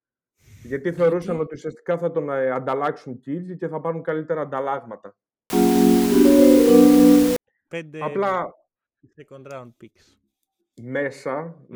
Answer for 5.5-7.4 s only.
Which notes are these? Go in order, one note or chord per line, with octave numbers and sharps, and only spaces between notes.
F#3 A#3 C#4 F4 G#4
B3 D4 F#4 G4
C#5
C5
B4
A#4
F#3 B3 D4 B4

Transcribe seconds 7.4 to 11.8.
Πέντε Απλά second round picks. Μέσα, ναι.